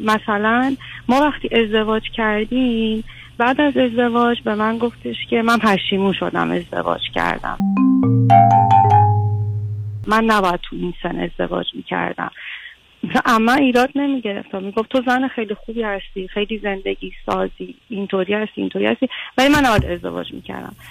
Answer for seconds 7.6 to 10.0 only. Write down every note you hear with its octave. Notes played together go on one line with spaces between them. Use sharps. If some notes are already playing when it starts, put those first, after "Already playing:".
Already playing: G3
C4
A#2
G#3 F5 G5
G5 A5
G#2
G5 A5
G#2
F#5 G#5